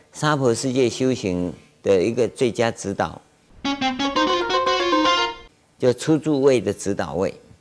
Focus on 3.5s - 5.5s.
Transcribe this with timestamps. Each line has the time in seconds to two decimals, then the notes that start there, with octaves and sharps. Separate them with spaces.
3.65 C#4
3.82 C4
4.00 C#4
4.05 C#5
4.16 D#4 C5
4.27 F#4 C5
4.34 F4
4.41 A#4
4.50 F#4
4.54 C5
4.66 F#4 C5
4.79 F4 C#5
4.92 D#4 C5
5.04 F4 C5
5.17 A#4